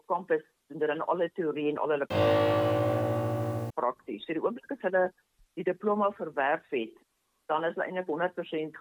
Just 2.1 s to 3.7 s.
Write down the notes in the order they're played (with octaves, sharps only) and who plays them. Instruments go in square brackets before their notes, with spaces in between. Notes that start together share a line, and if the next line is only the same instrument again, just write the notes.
[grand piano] G#1 [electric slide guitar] A#2 A#3 C5